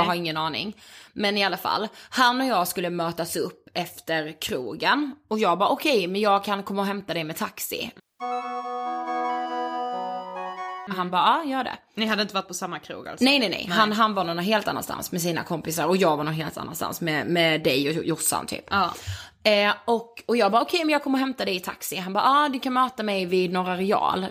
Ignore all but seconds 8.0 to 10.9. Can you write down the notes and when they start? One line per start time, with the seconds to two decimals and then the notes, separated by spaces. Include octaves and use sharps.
8.20 B3 C#6
8.31 E6
8.41 B3 C#6
8.63 B3
8.85 E4
9.06 B3 C#6
9.24 C#6
9.28 E4 B5
9.49 B3
9.71 B3
9.92 F#3
10.14 F#3
10.35 F#4 G#5
10.45 B5
10.57 F#4 C#6
10.68 B5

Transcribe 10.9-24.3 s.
Han bara ja, gör det. Ni hade inte varit på samma krog alltså? Nej, nej, nej. Han, han var någon helt annanstans med sina kompisar och jag var någon helt annanstans med, med dig och Jossan typ. Ja. Eh, och, och jag bara okej men jag kommer hämta dig i taxi. Han bara ah, du kan möta mig vid Norra Real.